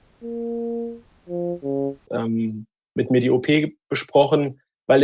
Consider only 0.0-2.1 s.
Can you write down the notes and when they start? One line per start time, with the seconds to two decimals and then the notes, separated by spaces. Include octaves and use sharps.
0.23 A#3
1.29 F3
1.64 C#3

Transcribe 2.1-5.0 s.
ähm, mit mir die OP besprochen, weil